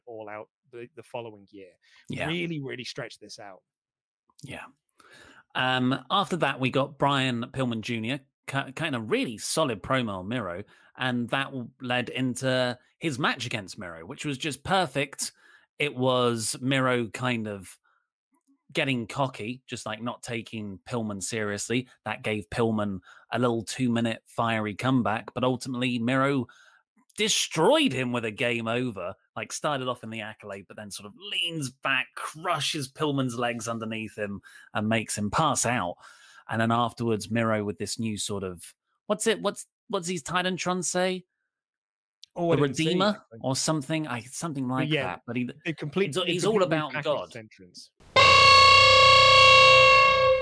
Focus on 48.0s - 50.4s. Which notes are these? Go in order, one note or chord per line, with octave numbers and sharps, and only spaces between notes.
C5 C#5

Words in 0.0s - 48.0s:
All Out the, the following year. Yeah. Really, really stretch this out. Yeah. Um, after that, we got Brian Pillman Jr kind of really solid promo on Miro, and that led into his match against Miro, which was just perfect. It was Miro kind of getting cocky, just like not taking Pillman seriously. That gave Pillman a little two minute fiery comeback, but ultimately Miro destroyed him with a game over. Like started off in the accolade, but then sort of leans back, crushes Pillman's legs underneath him, and makes him pass out and then afterwards Miro with this new sort of what's it? What's what's these Titantron say? Oh, the Redeemer or something, I something like yeah, that. But he complete, he's, he's all about God. Entrance.